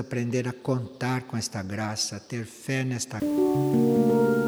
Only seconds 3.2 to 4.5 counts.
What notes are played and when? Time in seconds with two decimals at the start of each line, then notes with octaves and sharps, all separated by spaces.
3.22 D4
3.38 F#4
3.55 C#3
3.74 A#3
3.96 A3
4.10 A#4
4.24 G4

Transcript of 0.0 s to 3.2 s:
aprender a contar com esta graça, a ter fé nesta